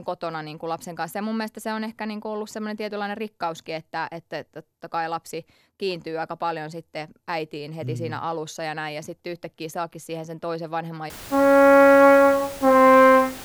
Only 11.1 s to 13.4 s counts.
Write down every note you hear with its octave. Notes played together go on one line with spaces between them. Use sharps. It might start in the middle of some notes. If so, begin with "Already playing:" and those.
C#4
C4